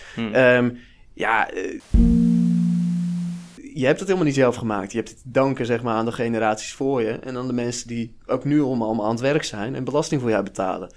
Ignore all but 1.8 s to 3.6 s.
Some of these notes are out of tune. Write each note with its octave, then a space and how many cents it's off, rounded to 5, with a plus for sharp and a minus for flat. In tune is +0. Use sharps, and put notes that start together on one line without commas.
F3 +0 A#3 +0